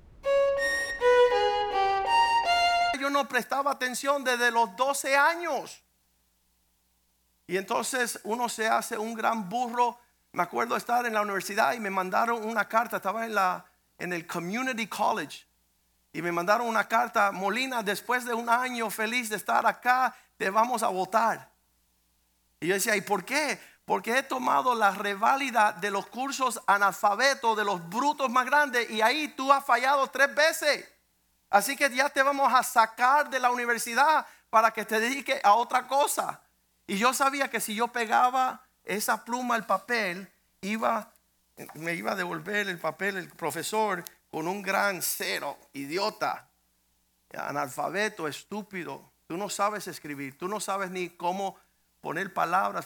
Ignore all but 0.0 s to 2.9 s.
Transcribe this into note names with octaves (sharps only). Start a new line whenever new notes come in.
C#5
A#6
B4
G#4
G4
A#5
F5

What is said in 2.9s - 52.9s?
yo no prestaba atención desde los 12 años. Y entonces uno se hace un gran burro. Me acuerdo estar en la universidad y me mandaron una carta, estaba en, la, en el Community College. Y me mandaron una carta, Molina, después de un año feliz de estar acá, te vamos a votar. Y yo decía, ¿y por qué? Porque he tomado la reválida de los cursos analfabetos, de los brutos más grandes, y ahí tú has fallado tres veces. Así que ya te vamos a sacar de la universidad para que te dediques a otra cosa. Y yo sabía que si yo pegaba esa pluma al papel, iba, me iba a devolver el papel el profesor con un gran cero, idiota, analfabeto, estúpido. Tú no sabes escribir, tú no sabes ni cómo poner palabras